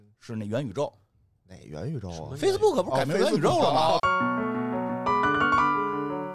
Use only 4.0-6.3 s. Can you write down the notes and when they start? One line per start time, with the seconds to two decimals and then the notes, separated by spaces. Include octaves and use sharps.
4.03 F#3 C#6 F6
4.20 B2
4.38 A3
4.54 B2
4.72 F#3
4.89 B2
5.06 G#3 B5 D6
5.23 D3 D6 F#6
5.34 F#6
5.40 B3 C#6 F6
5.52 C#6
5.58 D3 B5 D6
5.75 G#3
5.93 D3
6.10 F#3